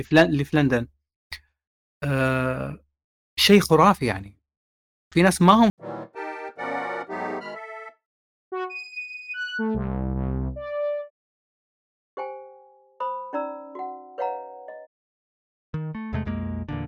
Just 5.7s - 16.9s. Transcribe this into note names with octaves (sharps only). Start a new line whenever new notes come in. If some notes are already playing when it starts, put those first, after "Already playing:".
A#2 D#3 E3 F#3 G3
D#4 G4 A#4 G5 A5
B2 F3 C#4 A#4 D5 F#5
G#2 F#3 A3 B3 D#4 G4
B2 D#3 G#3 B5 F6
A4 E5
F#4
D#7
F#6
A3
C2
C2
D5
G4 C5 G5 G#5
C5 B5 D#6
C#4 D#4 D5 A#5 E6
F#4 F#5
B4 C#5 D#5 F5 F#5 A#5
D#5
D#3
A3
E2 C3 G#3 A3
B1 F2 G#3 A#3
E2 A#2 D3